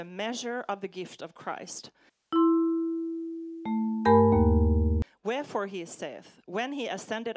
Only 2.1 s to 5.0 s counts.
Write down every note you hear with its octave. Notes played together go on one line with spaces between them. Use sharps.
E4 C6
A3
G2 A3 A#4 G#5 B5 G6
D#2 A#3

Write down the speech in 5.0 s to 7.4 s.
Wherefore he saith, When he ascended